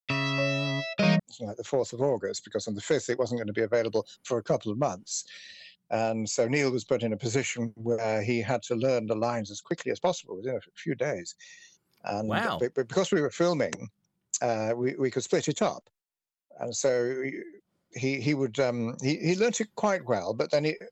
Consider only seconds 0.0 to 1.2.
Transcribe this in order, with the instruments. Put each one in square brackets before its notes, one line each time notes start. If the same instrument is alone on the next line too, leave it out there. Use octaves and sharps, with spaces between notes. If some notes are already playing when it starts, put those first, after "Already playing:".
[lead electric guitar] C#3 [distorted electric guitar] E5
[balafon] C#5
[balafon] E3 G3 [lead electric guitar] G#3 A#3 [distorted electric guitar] D#4 D#5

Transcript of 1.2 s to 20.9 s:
like the fourth of August because on the fifth it wasn't going to be available for a couple of months. And so Neil was put in a position where he had to learn the lines as quickly as possible within a few days. And wow. because we were filming, uh, we, we could split it up. And so he he would um, he he learnt it quite well, but then he